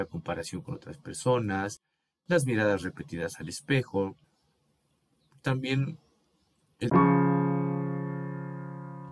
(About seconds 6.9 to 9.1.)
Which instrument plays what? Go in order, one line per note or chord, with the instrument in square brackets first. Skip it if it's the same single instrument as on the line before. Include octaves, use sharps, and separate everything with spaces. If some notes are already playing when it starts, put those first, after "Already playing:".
[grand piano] C#3 F3 C#6